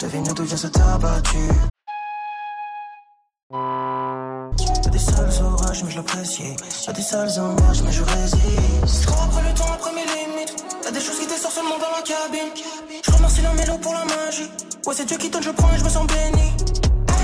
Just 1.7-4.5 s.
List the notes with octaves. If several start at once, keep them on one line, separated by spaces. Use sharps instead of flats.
G#5
C3 B5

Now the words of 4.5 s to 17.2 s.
Y'a des sales orages, mais je l'apprécie. Y'a des sales emmerges, mais je résiste. J'cours après le temps, après mes des choses qui descendent seulement dans la cabine. Je remercie la mélo pour la magie. Ouais, c'est Dieu qui donne, je prends et je me sens béni.